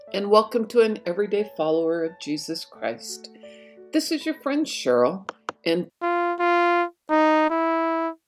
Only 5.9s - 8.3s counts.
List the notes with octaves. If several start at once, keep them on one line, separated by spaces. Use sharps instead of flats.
F4
F4
D#4
E4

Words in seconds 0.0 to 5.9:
and welcome to an everyday follower of Jesus Christ. This is your friend Cheryl, and